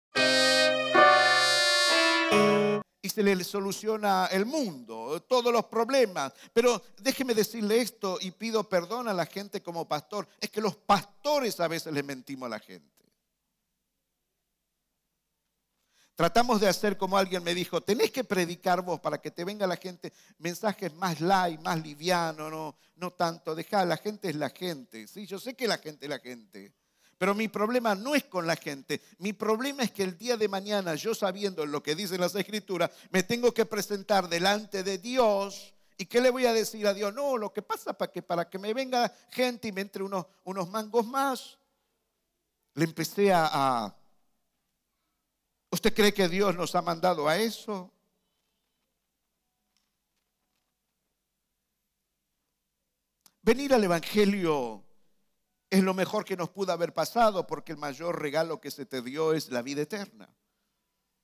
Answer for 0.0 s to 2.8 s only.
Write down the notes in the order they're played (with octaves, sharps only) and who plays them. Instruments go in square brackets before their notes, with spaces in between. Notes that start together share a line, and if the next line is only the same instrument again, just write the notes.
[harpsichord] C3 [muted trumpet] D#4 [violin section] D#5
[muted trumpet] F4 [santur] F#4 D5
[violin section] E4
[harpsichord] D3 G#3 C#6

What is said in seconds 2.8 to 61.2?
y se le soluciona el mundo, todos los problemas. Pero déjeme decirle esto y pido perdón a la gente como pastor, es que los pastores a veces le mentimos a la gente. Tratamos de hacer como alguien me dijo, tenés que predicar vos para que te venga la gente mensajes más light, más liviano, no, no tanto, deja, la gente es la gente. Sí, yo sé que la gente es la gente. Pero mi problema no es con la gente. Mi problema es que el día de mañana, yo sabiendo lo que dicen las escrituras, me tengo que presentar delante de Dios. ¿Y qué le voy a decir a Dios? No, lo que pasa para que, para que me venga gente y me entre unos, unos mangos más. Le empecé a... ¿Usted cree que Dios nos ha mandado a eso? Venir al Evangelio es lo mejor que nos pudo haber pasado porque el mayor regalo que se te dio es la vida eterna.